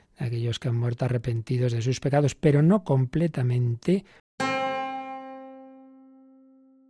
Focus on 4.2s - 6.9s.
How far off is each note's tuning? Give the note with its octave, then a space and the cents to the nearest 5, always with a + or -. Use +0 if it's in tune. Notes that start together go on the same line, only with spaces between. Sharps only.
C4 +20 G5 +35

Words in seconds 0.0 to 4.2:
aquellos que han muerto arrepentidos de sus pecados, pero no completamente